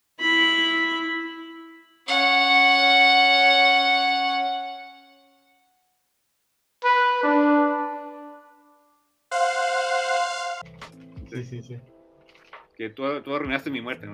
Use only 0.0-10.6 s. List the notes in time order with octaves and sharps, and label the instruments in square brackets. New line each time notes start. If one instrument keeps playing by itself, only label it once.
[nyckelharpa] E4 B5
[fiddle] C#4 F#5
[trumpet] B4
D4
[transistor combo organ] C5 F#5 [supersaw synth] F5